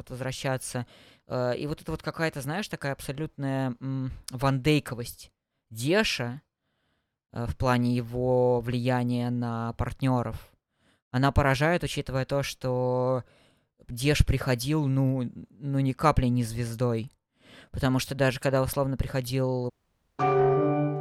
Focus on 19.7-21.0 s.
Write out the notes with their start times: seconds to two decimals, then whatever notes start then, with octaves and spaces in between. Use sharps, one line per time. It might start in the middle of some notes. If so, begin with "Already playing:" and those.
20.19 C#3 G4 F#5 D6
20.56 D3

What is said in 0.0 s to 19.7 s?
вот возвращаться. Э, и вот это вот какая-то, знаешь, такая абсолютная м, вандейковость Деша э, в плане его влияния на партнеров. Она поражает, учитывая то, что Деш приходил, ну, ну ни капли не звездой. Потому что даже когда условно приходил